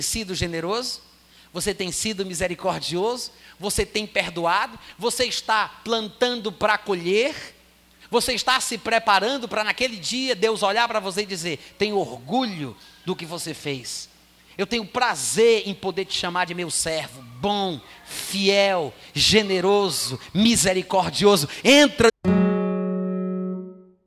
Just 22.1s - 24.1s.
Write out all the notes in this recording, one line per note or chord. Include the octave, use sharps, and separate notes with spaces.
F#3 G#3